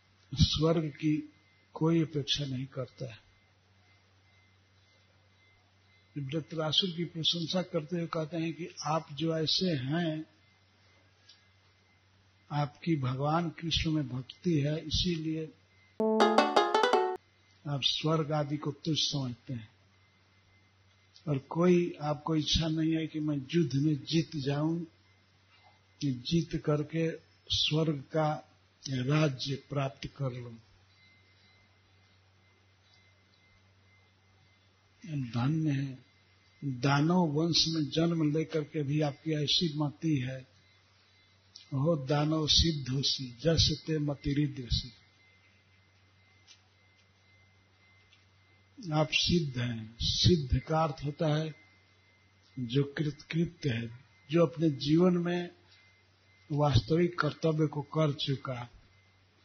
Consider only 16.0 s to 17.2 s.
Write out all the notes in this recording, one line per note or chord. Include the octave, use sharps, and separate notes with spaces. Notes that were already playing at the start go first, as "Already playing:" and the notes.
Already playing: A3
F4 G#4
D4 F#4
F4 G#4
A4
B4
F#4 A4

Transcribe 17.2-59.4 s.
आप स्वर्ग आदि को तुच्छ समझते हैं। और कोई, आपको इच्छा नहीं है कि मैं युद्ध में जीत जाऊँ, कि जीत करके स्वर्ग का राज्य प्राप्त कर लूँ। धन्य है। दानव वंश में जन्म लेकर के भी आपकी ऐसी मति है। हो दानव सिद्ध होसी, जस ते मतिरिद्रसी आप सिद्ध हैं। सिद्ध का अर्थ होता है जो कृतकृत्य है, जो अपने जीवन में वास्तविक कर्तव्य को कर चुका।